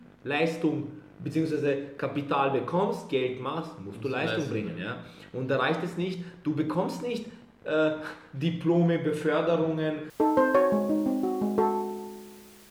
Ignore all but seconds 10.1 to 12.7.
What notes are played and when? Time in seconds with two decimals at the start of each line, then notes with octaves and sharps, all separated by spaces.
10.20 D#4 A4
10.37 C4 C5
10.54 F#4 C#5
10.72 G#3
10.89 D#4
11.06 C4
11.23 F#4
11.41 G#3
11.58 F#4 A4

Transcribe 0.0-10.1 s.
Leistung bzw. Kapital bekommst, Geld machst, musst du Musst du Leistung bringen. Ja. Und da reicht es nicht, du bekommst nicht äh, Diplome, Beförderungen,